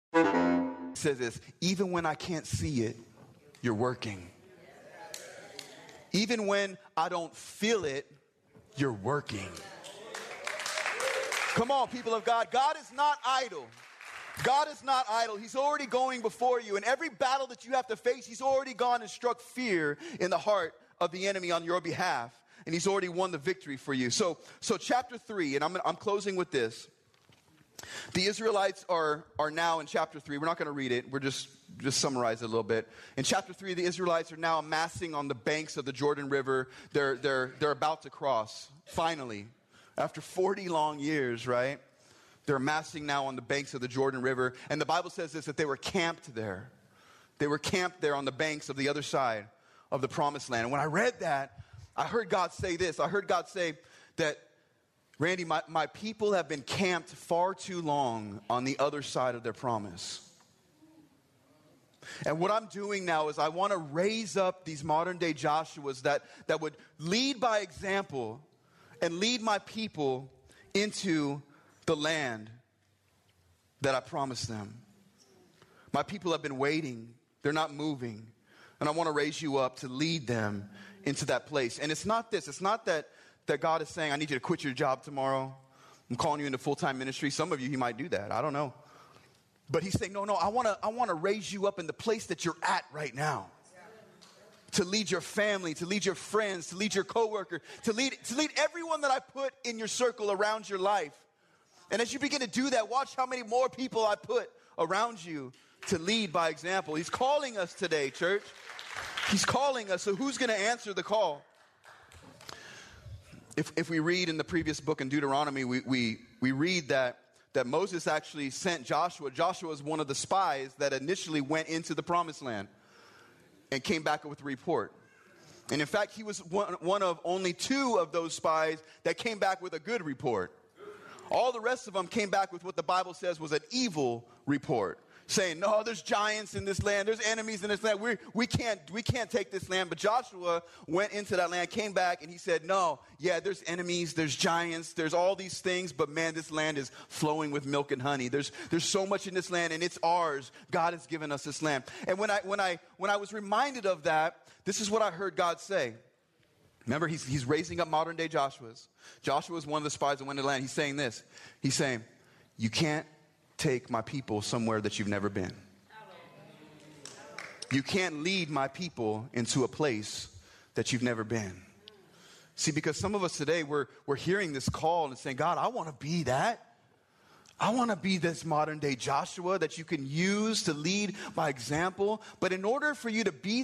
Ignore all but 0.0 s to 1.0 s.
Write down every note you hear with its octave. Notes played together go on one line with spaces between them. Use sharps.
E3
G2
F2